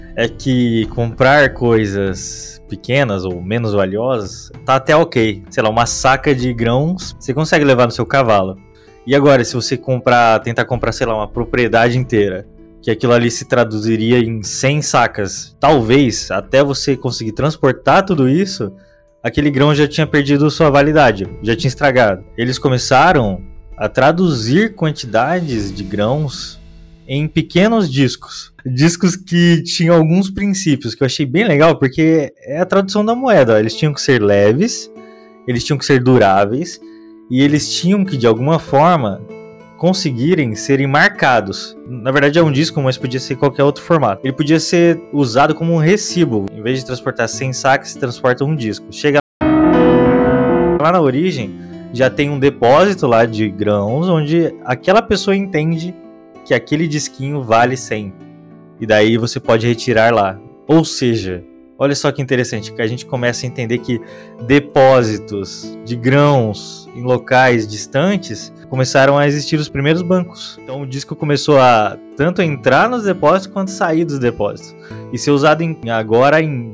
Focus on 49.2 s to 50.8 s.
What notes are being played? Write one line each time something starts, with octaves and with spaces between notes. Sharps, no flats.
C2 D#4
F3
B3
C3
C2
C2
F3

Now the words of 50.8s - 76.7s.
lá na origem, já tem um depósito lá de grãos, onde aquela pessoa entende que aquele disquinho vale 100. E daí você pode retirar lá. Ou seja, olha só que interessante, que a gente começa a entender que depósitos de grãos em locais distantes começaram a existir os primeiros bancos. Então o disco começou a tanto entrar nos depósitos quanto sair dos depósitos e ser usado em, agora em